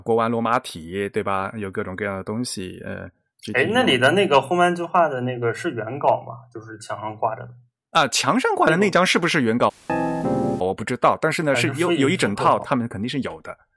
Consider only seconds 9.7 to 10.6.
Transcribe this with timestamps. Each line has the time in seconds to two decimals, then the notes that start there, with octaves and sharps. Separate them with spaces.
9.90 B1 E3 C4 D#5 G#5 A5
10.23 D2 A#2 C#3 G3 C4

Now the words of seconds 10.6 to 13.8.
我不知道，但是呢，是有有一整套，他们肯定是有的。